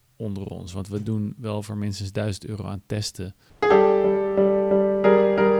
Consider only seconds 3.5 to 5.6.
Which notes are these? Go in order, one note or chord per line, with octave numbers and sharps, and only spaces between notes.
G#4
G3 G4 A4
G3
G3
G3
G3 G#4 A#4
G3 A#4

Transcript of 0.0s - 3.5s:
onder ons. Want we doen wel voor minstens 1000 euro aan testen